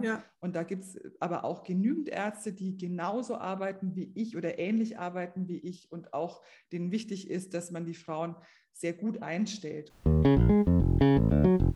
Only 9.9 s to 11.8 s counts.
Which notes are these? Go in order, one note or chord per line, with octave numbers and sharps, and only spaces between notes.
D#2
C#3
A#1
G#3
F2
F1
C#3
A1
D2
F#3
F1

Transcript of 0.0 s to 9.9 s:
ja. Und da gibt es aber auch genügend Ärzte, die genauso arbeiten wie ich oder ähnlich arbeiten wie ich und auch denen wichtig ist, dass man die Frauen sehr gut einstellt.